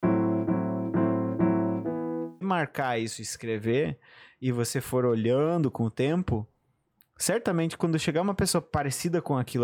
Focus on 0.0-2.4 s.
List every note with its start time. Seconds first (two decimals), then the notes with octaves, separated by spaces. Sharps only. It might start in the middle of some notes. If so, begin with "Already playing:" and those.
0.03 A2 F#3 C4 E4
0.47 A2 F#3 C4 E4
0.94 A2 F#3 C4 E4
1.39 A2 F#3 C4 E4
1.85 E3 B3 E4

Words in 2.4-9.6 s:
marcar isso e escrever, e você for olhando com o tempo, certamente quando chegar uma pessoa parecida com aquilo